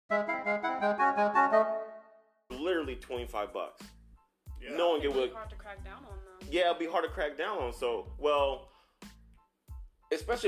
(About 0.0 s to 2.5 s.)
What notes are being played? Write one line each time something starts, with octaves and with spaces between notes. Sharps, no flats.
G#3 E5
C4 E4 F5
G#3 F5
C4 E4 F#5
G#3 G5
C#4 F#4 G#5
G#3 G#5
C#4 F#4 A5
A3 D#5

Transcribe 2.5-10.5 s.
literally 25 bucks. Yeah. No one It's get really with hard to crack down on them. yeah, it'd be hard to crack down on. So, well, especially